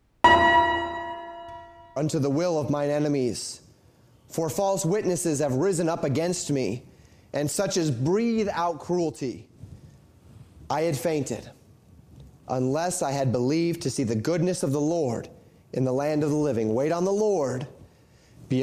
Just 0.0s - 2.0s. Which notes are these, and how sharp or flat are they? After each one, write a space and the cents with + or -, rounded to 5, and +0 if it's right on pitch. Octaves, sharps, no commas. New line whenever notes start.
F4 -45 B5 -40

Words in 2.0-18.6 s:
unto the will of mine enemies for false witnesses have risen up against me, and such as breathe out cruelty. I had fainted. unless I had believed to see the goodness of the Lord in the land of the living. Wait on the Lord. Be